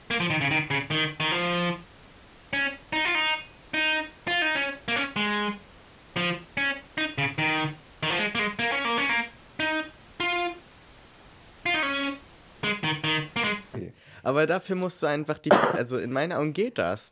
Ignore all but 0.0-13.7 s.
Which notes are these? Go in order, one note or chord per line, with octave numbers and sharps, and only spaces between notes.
A#3
F3
D#3
C#3
D#3
C#3
D#3
D#3
F3
C#4
D#4
F4
D#4
D#4
F4
D#4
C#4
A#3
C#4
G#3
F3
C#4
D#4
C#3
D#3
D#3
F3
G#3
A#3
G#3
A#3
C#4
A#3
C#4
A#3
D#4
F4
F4
D#4
C#4
G#3
D#3
D#3
A#3
G#3